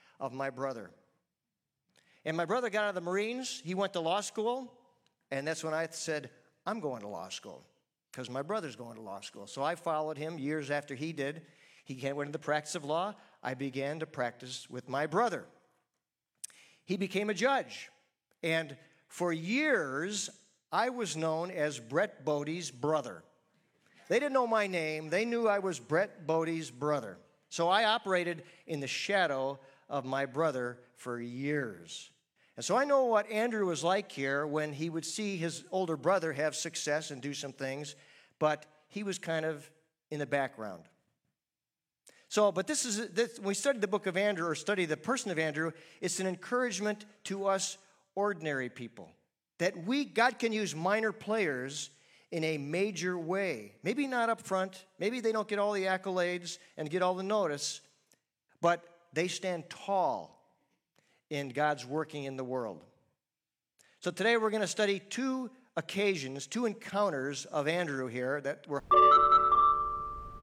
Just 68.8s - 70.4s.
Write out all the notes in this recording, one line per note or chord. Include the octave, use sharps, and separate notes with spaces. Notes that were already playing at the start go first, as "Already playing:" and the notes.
F#4 A4 D5 D6
E6
E6
D6